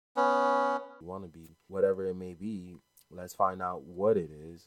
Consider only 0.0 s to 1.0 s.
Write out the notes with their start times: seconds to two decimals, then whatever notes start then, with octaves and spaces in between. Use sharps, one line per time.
0.17 B3 C#4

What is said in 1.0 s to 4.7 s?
want to be. Whatever it may be, let's find out what it is,